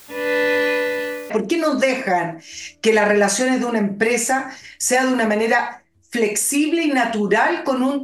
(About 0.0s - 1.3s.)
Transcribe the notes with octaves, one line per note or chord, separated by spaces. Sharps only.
D4 B4